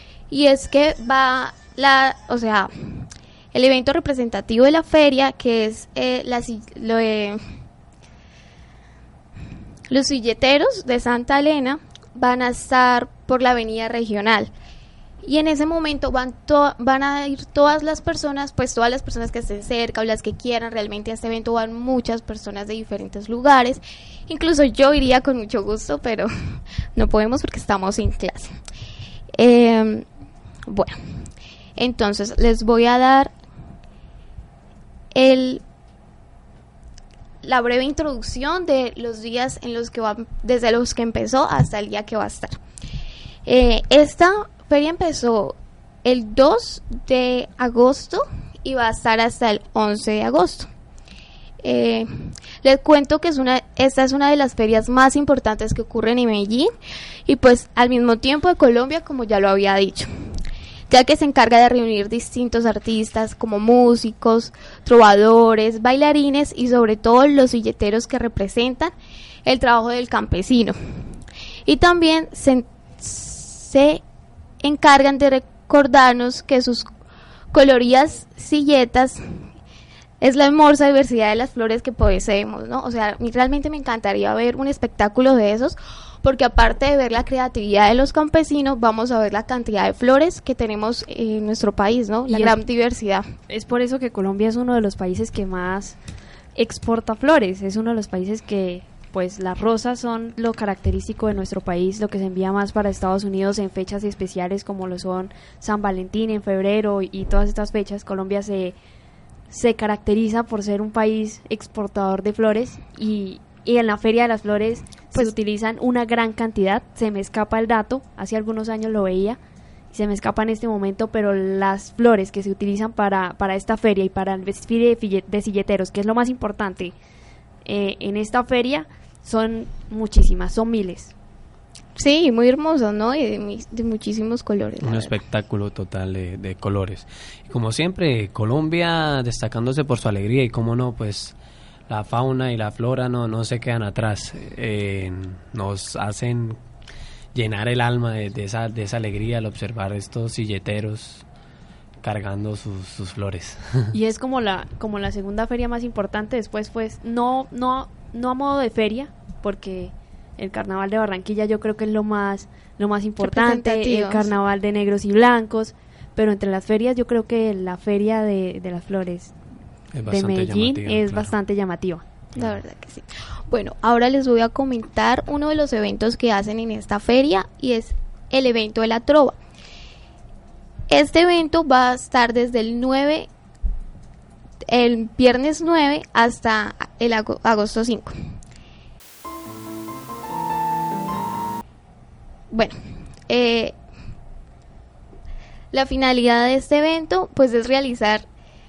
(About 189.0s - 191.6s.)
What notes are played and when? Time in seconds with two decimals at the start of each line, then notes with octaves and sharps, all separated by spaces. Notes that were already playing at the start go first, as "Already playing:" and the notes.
189.25 E4 C6
189.46 A2
189.67 E4
189.88 C3 C6
190.08 A#3 C6
190.23 A5
190.29 E3 A#5
190.50 A#3 A5
190.71 E3
190.91 G3
191.08 C6
191.12 A2 A#5
191.33 A2 A#5